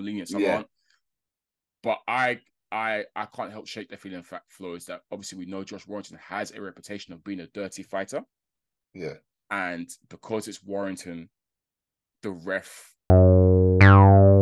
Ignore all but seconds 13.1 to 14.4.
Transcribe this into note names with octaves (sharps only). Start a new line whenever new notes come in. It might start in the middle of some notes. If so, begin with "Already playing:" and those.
Already playing: F#2
G2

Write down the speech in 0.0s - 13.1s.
lenient, some yeah. aren't. But I I I can't help shake the feeling fact flow is that obviously we know Josh Warrington has a reputation of being a dirty fighter. Yeah. And because it's Warrington, the ref